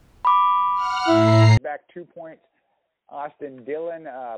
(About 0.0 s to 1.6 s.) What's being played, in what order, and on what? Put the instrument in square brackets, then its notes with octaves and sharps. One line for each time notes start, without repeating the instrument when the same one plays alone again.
[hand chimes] B5 D6
[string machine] F#5 F6
[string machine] A2 A#5 C7 [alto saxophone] E4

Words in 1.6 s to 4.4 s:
back two points. Austin Dillon uh,